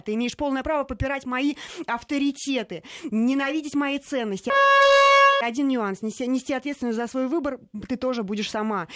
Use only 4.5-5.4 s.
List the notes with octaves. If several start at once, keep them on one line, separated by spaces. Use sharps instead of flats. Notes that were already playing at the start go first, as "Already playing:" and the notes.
Already playing: C#5
C#5